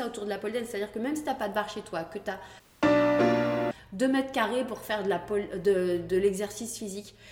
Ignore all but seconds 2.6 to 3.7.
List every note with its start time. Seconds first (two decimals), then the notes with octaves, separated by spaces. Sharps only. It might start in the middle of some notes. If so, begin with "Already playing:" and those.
2.83 B1 D4
3.18 B2 A#3 F4